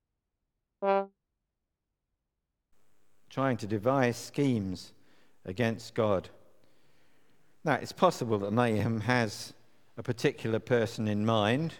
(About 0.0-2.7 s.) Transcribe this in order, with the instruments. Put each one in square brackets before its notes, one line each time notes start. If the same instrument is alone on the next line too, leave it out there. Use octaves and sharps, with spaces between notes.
[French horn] G3